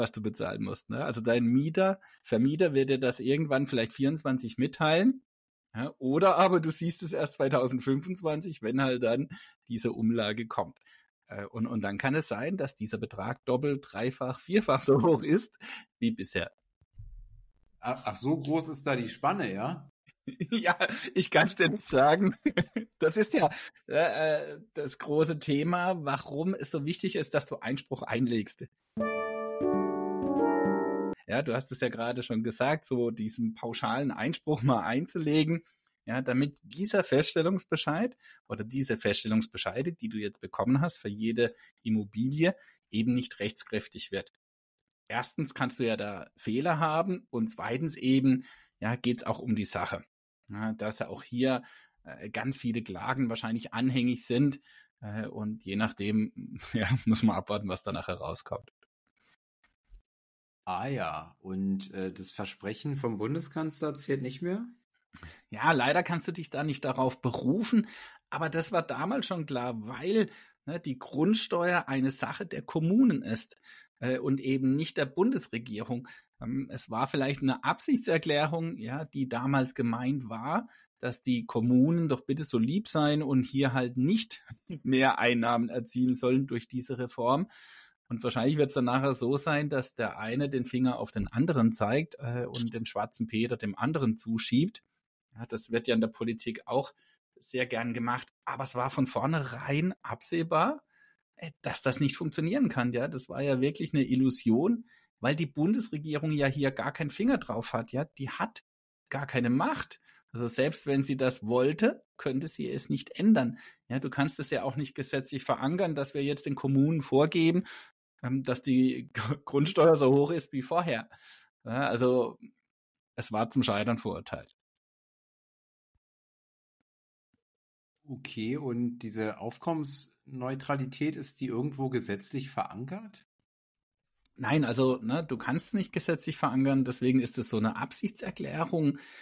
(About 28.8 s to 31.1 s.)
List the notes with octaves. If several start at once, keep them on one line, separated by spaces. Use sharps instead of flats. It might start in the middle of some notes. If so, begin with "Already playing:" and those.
A3 D5
D4 F#4
G3
C#4 D4
D4 E4 A#4
G3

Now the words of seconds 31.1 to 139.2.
Ja, du hast es ja gerade schon gesagt, so diesen pauschalen Einspruch mal einzulegen, ja, damit dieser Feststellungsbescheid oder diese Feststellungsbescheide, die du jetzt bekommen hast für jede Immobilie, eben nicht rechtskräftig wird. Erstens kannst du ja da Fehler haben und zweitens eben, ja, geht's auch um die Sache. Ja, dass ja auch hier äh, ganz viele Klagen wahrscheinlich anhängig sind. Äh, und je nachdem, ja, muss man abwarten, was da nachher rauskommt. Ah ja, und äh, das Versprechen vom Bundeskanzler zählt nicht mehr? Ja, leider kannst du dich da nicht darauf berufen, aber das war damals schon klar, weil ne, die Grundsteuer eine Sache der Kommunen ist äh, und eben nicht der Bundesregierung. Ähm, es war vielleicht eine Absichtserklärung, ja, die damals gemeint war, dass die Kommunen doch bitte so lieb sein und hier halt nicht mehr Einnahmen erzielen sollen durch diese Reform. Und wahrscheinlich wird es dann nachher so sein, dass der eine den Finger auf den anderen zeigt äh, und den schwarzen Peter dem anderen zuschiebt. Ja, das wird ja in der Politik auch sehr gern gemacht. Aber es war von vornherein absehbar, äh, dass das nicht funktionieren kann. Ja, das war ja wirklich eine Illusion, weil die Bundesregierung ja hier gar keinen Finger drauf hat. Ja, die hat gar keine Macht. Also selbst wenn sie das wollte, könnte sie es nicht ändern. Ja, du kannst es ja auch nicht gesetzlich verankern, dass wir jetzt den Kommunen vorgeben, ähm, dass die Grundsteuer so hoch ist wie vorher. Ja, also es war zum Scheitern verurteilt. Okay, und diese Aufkommensneutralität, ist die irgendwo gesetzlich verankert? Nein, also ne, du kannst nicht gesetzlich verankern, deswegen ist es so eine Absichtserklärung,